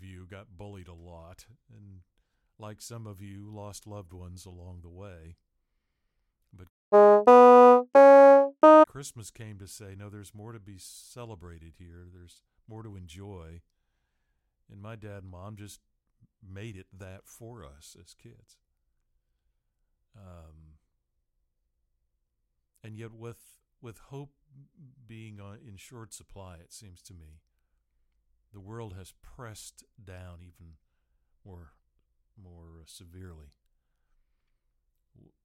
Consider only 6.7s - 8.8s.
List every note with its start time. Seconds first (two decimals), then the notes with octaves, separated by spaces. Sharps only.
6.93 G#3
7.27 B3
7.95 C#4
8.63 D#4